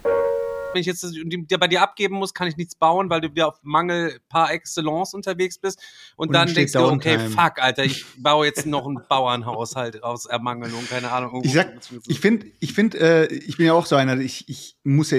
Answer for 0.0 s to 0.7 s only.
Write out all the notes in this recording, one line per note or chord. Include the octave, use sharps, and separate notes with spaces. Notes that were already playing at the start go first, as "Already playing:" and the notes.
A#4 C#5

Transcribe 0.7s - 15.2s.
Wenn ich jetzt das- die, die bei dir abgeben muss, kann ich nichts bauen, weil du wieder auf Mangel par excellence unterwegs bist. Und, Und dann denkst du, okay, Downtime. fuck, Alter, ich baue jetzt noch ein Bauernhaushalt aus Ermangelung, keine Ahnung. Ich sag, ich finde, ich finde, äh, ich bin ja auch so einer, ich, ich muss ja